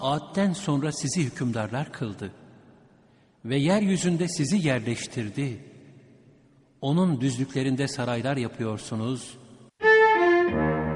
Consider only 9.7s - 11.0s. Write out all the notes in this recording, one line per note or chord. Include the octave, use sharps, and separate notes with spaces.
A4
F4
D#2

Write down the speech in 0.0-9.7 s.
Ad'den sonra sizi hükümdarlar kıldı ve yeryüzünde sizi yerleştirdi. Onun düzlüklerinde saraylar yapıyorsunuz,